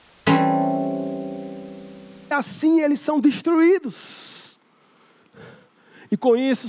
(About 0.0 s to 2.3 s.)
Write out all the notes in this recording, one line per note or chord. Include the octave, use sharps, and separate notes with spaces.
E3 G3 A3 C4 C#4